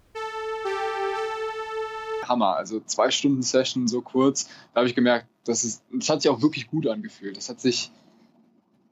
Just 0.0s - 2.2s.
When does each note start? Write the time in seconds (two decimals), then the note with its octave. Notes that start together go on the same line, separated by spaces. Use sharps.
0.15 A4
0.64 G4
1.15 A4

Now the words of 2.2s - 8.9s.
Hammer, also zwei Stunden Session so kurz, da habe ich gemerkt, das ist, das hat sich auch wirklich gut angefühlt. Das hat sich